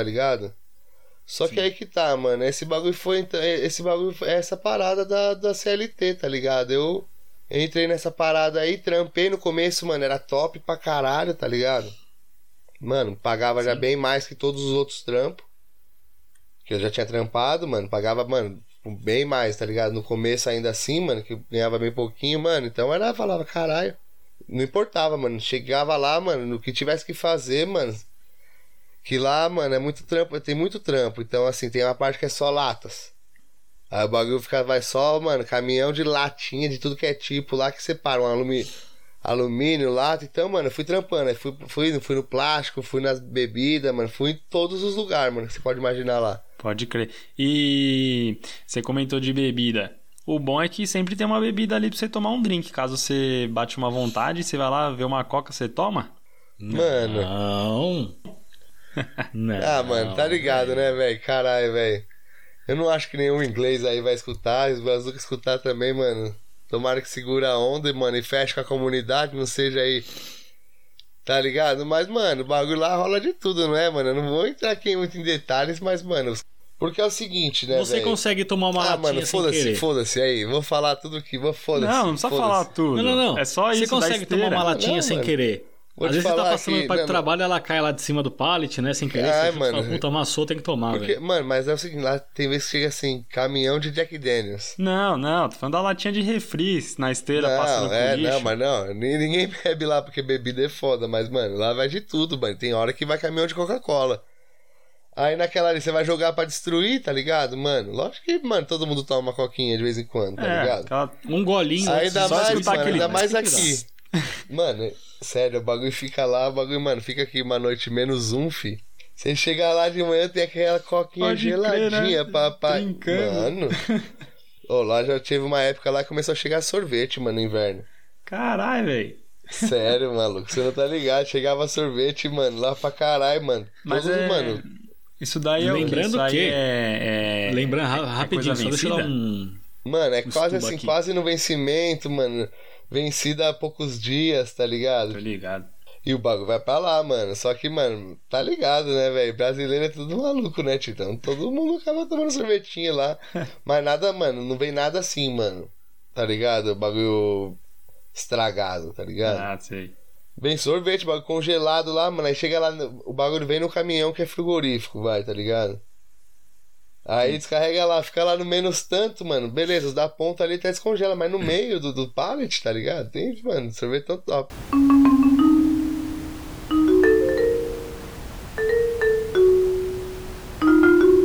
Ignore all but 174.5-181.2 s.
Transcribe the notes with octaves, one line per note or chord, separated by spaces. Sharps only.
C#4
C#4
C4
C#4
D#4
D#4
F#4
A4
C5
A4
A#4
A4
A#4
A4
F#4
D#4
F4
F4
F#4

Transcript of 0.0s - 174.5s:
ligado? Só que aí que tá, mano. Esse bagulho foi. Esse bagulho foi essa parada da, da CLT, tá ligado? Eu, eu entrei nessa parada aí, trampei no começo, mano. Era top pra caralho, tá ligado? mano, pagava já bem mais que todos os outros trampos. Que eu já tinha trampado, mano. Pagava, mano, bem mais, tá ligado? No começo ainda assim, mano, que eu ganhava bem pouquinho, mano. Então era, falava, caralho. Não importava, mano. Chegava lá, mano, no que tivesse que fazer, mano. Que lá, mano, é muito trampo, tem muito trampo. Então, assim, tem uma parte que é só latas. Aí o bagulho fica, vai só, mano, caminhão de latinha, de tudo que é tipo lá que separa um alumínio, alumínio, lata. Então, mano, eu fui trampando. Aí fui, fui, fui no plástico, fui nas bebidas, mano. Fui em todos os lugares, mano, que você pode imaginar lá. Pode crer. E você comentou de bebida. O bom é que sempre tem uma bebida ali pra você tomar um drink. Caso você bate uma vontade, você vai lá ver uma coca, você toma? Mano. Não. Não. Ah, mano, tá ligado, né, velho? Caralho, velho. Eu não acho que nenhum inglês aí vai escutar, os brasileiros escutar também, mano. Tomara que segura a onda, mano, e feche com a comunidade, não seja aí. Tá ligado? Mas, mano, o bagulho lá rola de tudo, não é, mano? Eu não vou entrar aqui muito em detalhes, mas, mano. Porque é o seguinte, né, Você velho? consegue tomar uma Ah, latinha mano, sem foda-se, querer. foda-se aí. Vou falar tudo aqui, vou foda-se. Não, não precisa falar tudo. Não, não, não. É só isso. Você consegue da tomar uma latinha Não, sem mano. querer. Vou Às vezes você tá passando que- para não, o trabalho, ela cai lá de cima do pallet, né? Sem querer. Ai, você mano. fala, puta, amassou, tem que tomar, velho. mano, mas é o seguinte, lá tem vezes que chega assim, caminhão de Jack Daniels. Não, não, tô falando da latinha de refri na esteira passando Não, com é, lixo. não, mas não, ni- ninguém bebe lá porque bebida é foda, mas, mano, lá vai de tudo, mano. Tem hora que vai caminhão de Coca-Cola. Aí naquela ali, você vai jogar pra destruir, tá ligado? Mano, lógico que, mano, todo mundo toma uma coquinha de vez em quando, tá É, ligado? aquela... Um golinho. Antes de- só mais, mano, aquele- ainda mais aqui. Mano, sério, o bagulho fica lá, o bagulho, mano, fica aqui uma noite menos um, fi. Você chega lá de manhã, tem aquela coquinha Pode crer, geladinha, né? papai. Trincando. Mano. Ô, lá já teve uma época lá que começou a chegar sorvete, mano, no inverno. Caralho, velho. Sério, maluco, você não tá ligado? Chegava sorvete, mano, lá pra caralho, mano. Mas Todos, é... mano. Isso daí é o quê? Lembrando aí que- é, é... Lembrando, ra- é rapidinho, coisa só deixa eu dar um. Mano, é quase assim, aqui. quase no vencimento, mano. Vencida há poucos dias, tá ligado? Tô ligado. E o bagulho vai pra lá, mano. Só que, mano, tá ligado, né, velho? Brasileiro é tudo maluco, né, Titão? Todo mundo acaba tomando sorvetinho lá. Mas nada, mano, não vem nada assim, mano. Tá ligado? O bagulho estragado, tá ligado? Ah, sei. Vem sorvete, bagulho congelado lá, mano. Aí chega lá, o bagulho vem no caminhão que é frigorífico, vai, tá ligado? Aí descarrega lá, fica lá no menos tanto, mano. Beleza, os da ponta ali até descongela, mas no meio do, do pallet, tá ligado? Tem, mano, sorvete tão top.